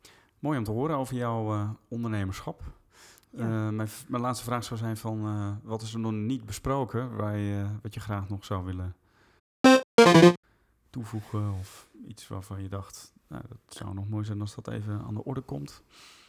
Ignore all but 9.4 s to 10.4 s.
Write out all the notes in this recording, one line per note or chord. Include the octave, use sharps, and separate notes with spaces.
C4 C5
A#3 A#4
F3 F4
E3 E4
F3 F4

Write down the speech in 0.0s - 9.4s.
Mooi om te horen over jouw eh, ondernemerschap. Eh, mijn, mijn laatste vraag zou zijn van... eh, wat is er nog niet besproken... Waar je, wat je graag nog zou willen